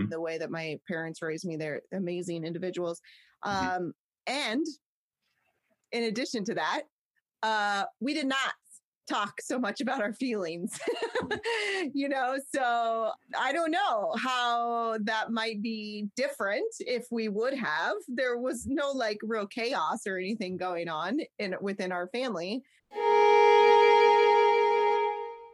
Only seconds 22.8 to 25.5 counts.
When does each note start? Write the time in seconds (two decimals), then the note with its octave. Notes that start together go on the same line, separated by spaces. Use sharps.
22.97 G#4 A#4